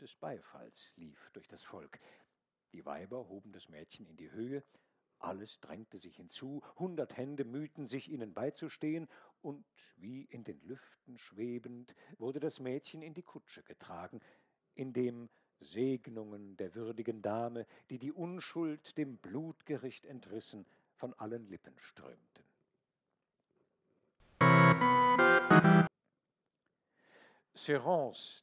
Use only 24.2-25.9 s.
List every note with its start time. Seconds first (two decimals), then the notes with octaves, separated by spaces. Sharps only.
24.41 C3 E3 A#4 C#5 B5 C#6
24.81 B3 B5
25.19 F4 G4 C5
25.51 D#3 E3 F#3 G#3 D#4 F#4
25.64 E3 G3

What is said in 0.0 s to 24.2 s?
des Beifalls lief durch das Volk. Die Weiber hoben das Mädchen in die Höhe, alles drängte sich hinzu, hundert Hände mühten sich, ihnen beizustehen, und wie in den Lüften schwebend wurde das Mädchen in die Kutsche getragen, in dem Segnungen der würdigen Dame, die die Unschuld dem Blutgericht entrissen, von allen Lippen strömten.